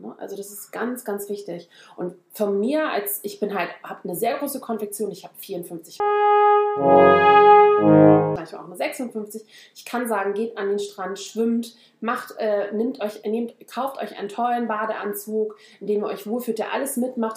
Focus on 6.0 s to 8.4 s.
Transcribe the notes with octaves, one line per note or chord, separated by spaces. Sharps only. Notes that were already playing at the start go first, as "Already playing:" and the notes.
Already playing: G#4
F#2 C#3 E3 G#4
G#2 D#3